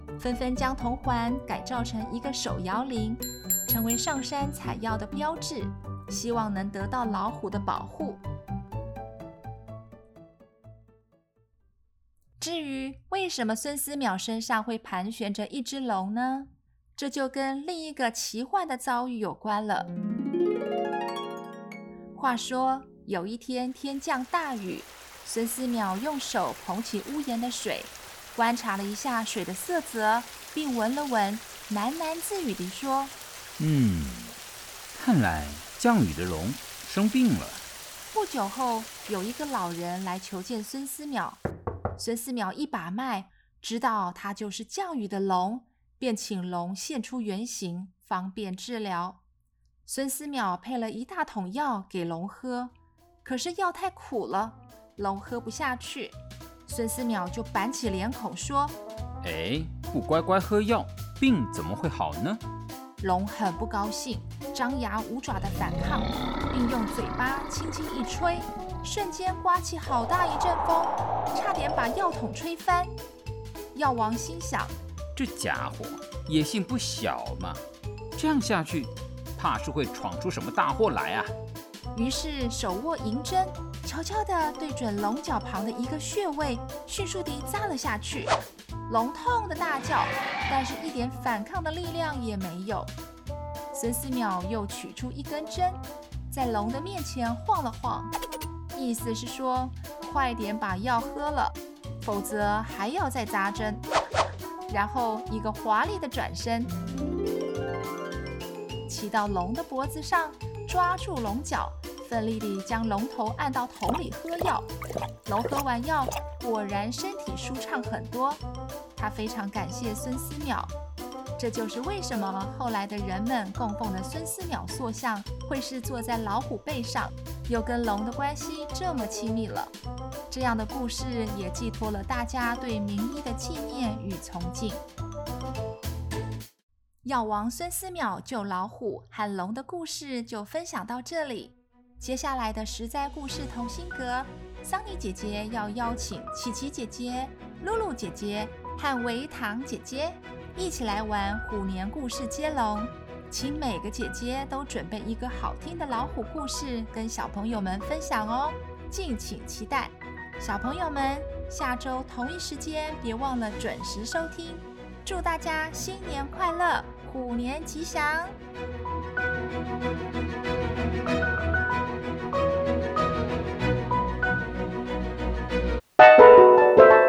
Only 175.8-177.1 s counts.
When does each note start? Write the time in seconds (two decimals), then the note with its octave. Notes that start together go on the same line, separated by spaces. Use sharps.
175.99 D#5 F#5 A5
176.18 G#4 A4 B4 E5 A5 A#5
176.38 F#4
176.58 D5 A5
176.77 A4 C5 E5
176.90 A5 C#6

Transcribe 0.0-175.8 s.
纷纷将铜环改造成一个手摇铃，成为上山采药的标志，希望能得到老虎的保护。至于为什么孙思邈身上会盘旋着一只龙呢？这就跟另一个奇幻的遭遇有关了。话说有一天天降大雨，孙思邈用手捧起屋檐的水，观察了一下水的色泽，并闻了闻，喃喃自语地说：“嗯，看来降雨的龙生病了。”不久后，有一个老人来求见孙思邈。孙思邈一把脉，知道他就是降雨的龙，便请龙现出原形，方便治疗。孙思邈配了一大桶药给龙喝，可是药太苦了，龙喝不下去。孙思邈就板起脸孔说：“哎，不乖乖喝药，病怎么会好呢？”龙很不高兴，张牙舞爪的反抗，并用嘴巴轻轻一吹。瞬间刮起好大一阵风，差点把药桶吹翻。药王心想：这家伙野性不小嘛，这样下去，怕是会闯出什么大祸来啊！于是手握银针，悄悄地对准龙角旁的一个穴位，迅速地扎了下去。龙痛的大叫，但是一点反抗的力量也没有。孙思邈又取出一根针，在龙的面前晃了晃。意思是说，快点把药喝了，否则还要再扎针。然后一个华丽的转身，骑到龙的脖子上，抓住龙角，奋力地将龙头按到桶里喝药。龙喝完药，果然身体舒畅很多。他非常感谢孙思邈。这就是为什么后来的人们供奉的孙思邈塑像会是坐在老虎背上，又跟龙的关系这么亲密了。这样的故事也寄托了大家对名医的纪念与崇敬。药王孙思邈救老虎和龙的故事就分享到这里。接下来的十灾故事同心阁，桑尼姐姐要邀请琪琪姐姐、露露姐姐和维糖姐姐。一起来玩虎年故事接龙，请每个姐姐都准备一个好听的老虎故事跟小朋友们分享哦，敬请期待。小朋友们，下周同一时间别忘了准时收听。祝大家新年快乐，虎年吉祥！